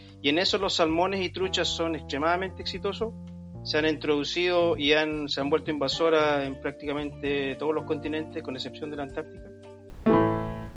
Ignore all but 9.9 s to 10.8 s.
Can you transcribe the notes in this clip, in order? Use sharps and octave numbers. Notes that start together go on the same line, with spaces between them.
A2 E3 A3